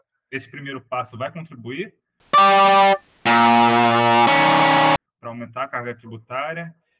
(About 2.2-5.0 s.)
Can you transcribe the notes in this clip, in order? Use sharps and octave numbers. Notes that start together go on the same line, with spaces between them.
G4 D5
A#2
D#3 C#4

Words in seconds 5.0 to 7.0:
para aumentar a carga tributária?